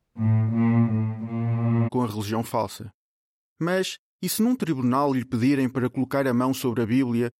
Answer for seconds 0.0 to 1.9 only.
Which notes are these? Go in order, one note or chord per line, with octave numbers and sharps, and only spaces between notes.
A2
A#2
A2
A#2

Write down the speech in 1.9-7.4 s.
com a religião falsa. Mas, e se num tribunal lhe pedirem para colocar a mão sobre a Bíblia